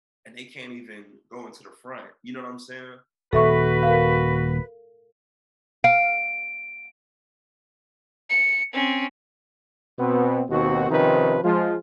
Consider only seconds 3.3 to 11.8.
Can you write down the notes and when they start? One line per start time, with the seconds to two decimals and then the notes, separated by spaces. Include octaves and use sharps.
3.33 D#1 F#4 A4 B4 E5 C#6
3.83 A#4 F5
5.84 F5 D7
8.30 C#7
8.73 C4 C#4
9.99 B2 B3 C4
10.50 D#2 B2 D#3 C4 F#4
10.89 C3 D#3 F3 C#4 D#4 B4
11.44 F3 G#3 F4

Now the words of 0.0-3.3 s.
and they can't even go into the front. You know what I'm saying?